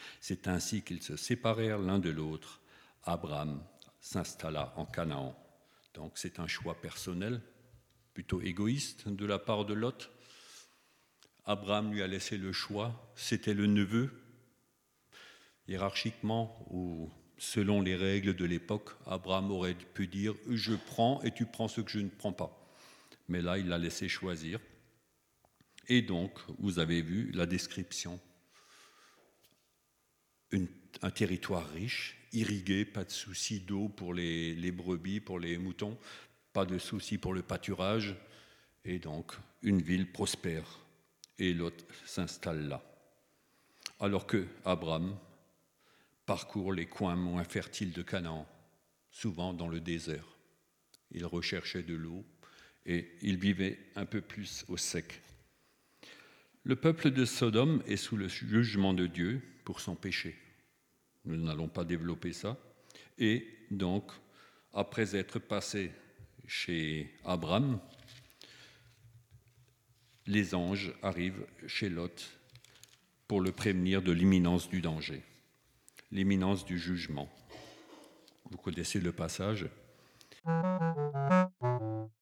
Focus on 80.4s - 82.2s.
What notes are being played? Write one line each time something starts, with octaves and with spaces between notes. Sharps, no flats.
E3
F#3
E3
D3
C#3
F#3
B2
A2